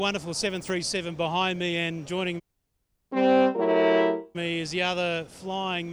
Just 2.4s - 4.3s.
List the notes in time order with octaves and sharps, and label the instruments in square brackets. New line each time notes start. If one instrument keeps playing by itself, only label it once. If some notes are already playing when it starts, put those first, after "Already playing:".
[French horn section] G3 C4
F#3 A3 E4 G4 A#4